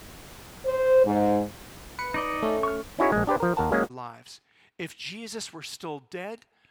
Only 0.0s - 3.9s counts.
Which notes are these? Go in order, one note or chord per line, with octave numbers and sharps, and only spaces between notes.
C5
G#2
B4 C#7
D#4 D5 D#5
A3 C#4
C#6 F6
C#4 D#4 E4 F#4 G#4 C#5
A#1 G#3
D4 G4 B4 C5
F3 A#4
D#2 A#4 F#5 A5
F#3 G#3 A#3 C#4 G#4